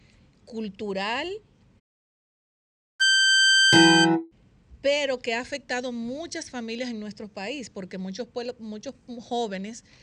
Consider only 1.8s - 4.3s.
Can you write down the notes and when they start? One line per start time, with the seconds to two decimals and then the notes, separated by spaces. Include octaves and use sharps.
3.00 G6
3.72 E3 F#3 B4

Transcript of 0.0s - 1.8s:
cultural,